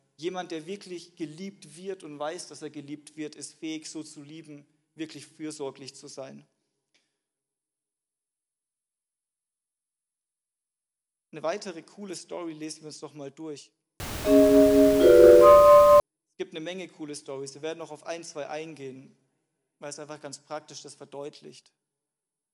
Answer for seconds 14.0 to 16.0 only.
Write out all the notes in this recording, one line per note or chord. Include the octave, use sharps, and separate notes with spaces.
C#4 G#4 D#5
F4 F#4 G#4 B4 C5 D5
D5 C6 D#6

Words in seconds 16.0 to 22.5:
Es gibt eine Menge coole Stories. Wir werden noch auf ein, zwei eingehen, weil es einfach ganz praktisch das verdeutlicht.